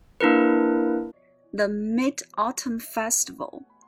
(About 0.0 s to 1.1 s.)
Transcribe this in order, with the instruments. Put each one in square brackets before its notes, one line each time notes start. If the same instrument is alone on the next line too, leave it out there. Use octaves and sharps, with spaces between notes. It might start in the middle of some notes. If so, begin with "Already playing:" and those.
[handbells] A#3 D4 E4 A#4 B4